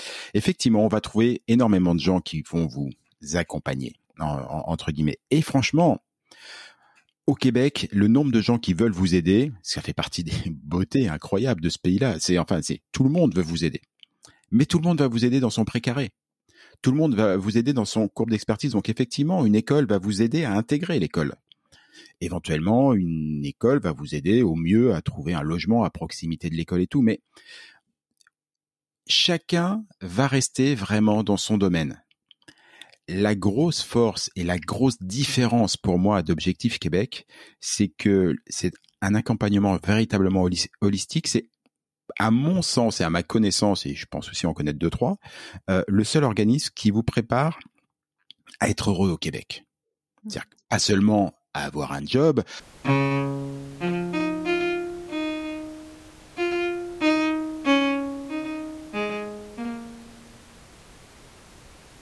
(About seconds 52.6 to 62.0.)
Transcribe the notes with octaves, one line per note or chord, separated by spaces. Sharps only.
C#3
F3
D#4
F4
D#4
F4
D#4
C#4
D#4
G#3
A#3